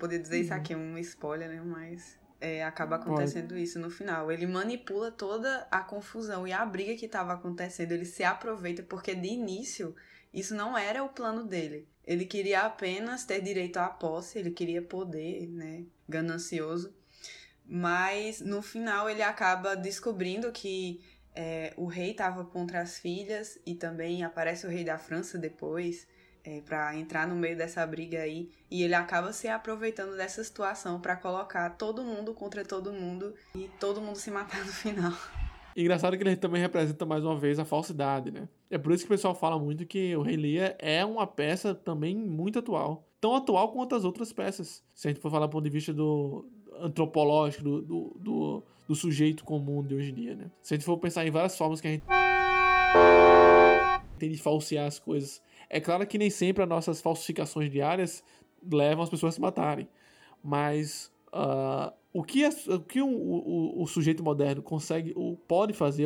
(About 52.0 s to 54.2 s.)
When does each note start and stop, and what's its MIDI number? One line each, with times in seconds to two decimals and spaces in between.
52.10 53.95 66
52.10 53.95 79
52.95 53.78 41